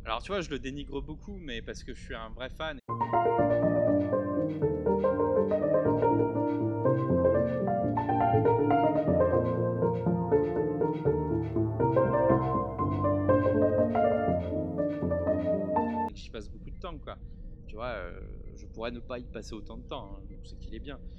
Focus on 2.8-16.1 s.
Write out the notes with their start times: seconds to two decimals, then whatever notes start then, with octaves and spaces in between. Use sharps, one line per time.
2.88 A#2 C6
3.01 A#5
3.13 F4 F5
3.25 A#4
3.38 A#1 D5
3.50 D5
3.63 F3 D#5
3.76 D5
3.87 G2 D5
4.13 G2 C5
4.37 D#3
4.62 D#2 A4
4.86 G3 A#4
5.04 C5
5.12 G2
5.20 A#4
5.36 G3 A4
5.51 D#5
5.61 D#3 D5
5.74 C5
5.85 A#1 A#4
6.02 A#4
6.11 A2
6.19 A#4
6.35 D4
6.60 A2
6.85 C3 C5
7.10 F2
7.25 C5
7.34 A#3 D5
7.59 G3
7.67 F5
7.84 A#1
7.97 A5
8.09 A#2 G5
8.20 F5
8.33 A1 A4
8.45 A#4
8.58 D3 A4
8.71 F5
8.83 D#3 D#5
8.95 D#5
9.07 F2 D5
9.20 C5
9.32 A#2 C5
9.57 A#2
9.82 F3 A#4
10.06 F3
10.32 D2 A4
10.56 D#3 A4
10.81 D#3 A#4
11.05 D#2 A4
11.31 A2
11.56 A2
11.80 C3 A#4
11.96 C5
12.05 C2
12.13 D5
12.29 C2 C6
12.54 C2
12.79 G1 C6
13.04 D3 D5
13.28 A#1 C5
13.46 C5
13.54 A3
13.62 D#5
13.78 A#3 D#5
13.95 F5
14.03 A#3 D5
14.11 D#5
14.28 F2
14.52 D#3
14.78 D4 D5
15.02 F2
15.11 D5
15.26 G2 D#5
15.52 G3
15.76 A#3 A5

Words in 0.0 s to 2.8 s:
Alors tu vois, je le dénigre beaucoup, mais parce que je suis un vrai fan